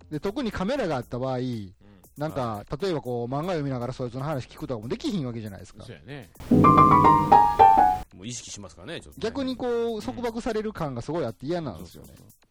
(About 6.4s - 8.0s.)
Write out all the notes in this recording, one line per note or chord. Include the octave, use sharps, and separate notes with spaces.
G1 F#2 D#3 G#3 B3
C6 D6
C6 D6
B5 C#6
A#5 C6
G#5 A#5
G5 A5
F#5 G#5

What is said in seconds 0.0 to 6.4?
で、特にカメラがあった場合、なんか、例えばこう、漫画読みながらそいつの話聞くとかもできひんわけじゃないですかそう。やね。